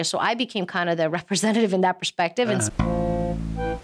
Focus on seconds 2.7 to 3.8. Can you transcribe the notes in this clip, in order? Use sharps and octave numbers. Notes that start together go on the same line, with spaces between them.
A1 F3
E3 B4 G5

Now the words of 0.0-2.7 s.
So I became kind of the representative in that perspective and uh-huh.